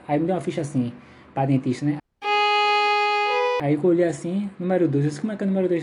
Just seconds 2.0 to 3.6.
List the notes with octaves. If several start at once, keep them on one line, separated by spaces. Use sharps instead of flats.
G#4
B4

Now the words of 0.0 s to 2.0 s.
Aí me deu uma ficha assim, pra dentista, né?